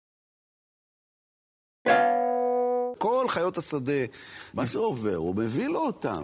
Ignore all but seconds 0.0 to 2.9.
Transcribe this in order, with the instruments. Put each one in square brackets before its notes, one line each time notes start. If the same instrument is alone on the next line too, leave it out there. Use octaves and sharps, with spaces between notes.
[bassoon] B3 [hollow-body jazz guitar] B4 C#5 F5